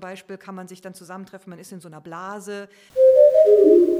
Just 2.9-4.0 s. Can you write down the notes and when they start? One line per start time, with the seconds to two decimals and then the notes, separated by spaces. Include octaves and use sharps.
2.97 C5
3.15 D5
3.33 D#5
3.46 G#4
3.58 G4
3.65 D#4
3.70 F4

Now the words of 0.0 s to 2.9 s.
Beispiel, kann man sich dann zusammentreffen. Man ist in so einer Blase,